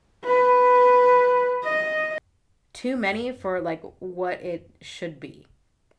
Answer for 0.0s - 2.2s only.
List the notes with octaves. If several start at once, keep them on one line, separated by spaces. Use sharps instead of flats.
B4
D#5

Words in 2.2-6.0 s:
too many for like what it should be.